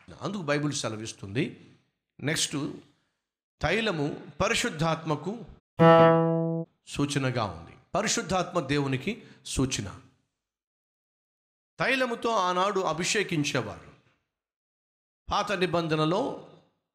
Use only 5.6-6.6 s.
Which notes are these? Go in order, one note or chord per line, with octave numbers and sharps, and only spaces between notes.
E3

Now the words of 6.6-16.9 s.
సూచనగా ఉంది. పరిశుద్ధాత్మ దేవునికి సూచన. తైలముతో ఆనాడు అభిషేకించేవారు. పాత నిబంధనలో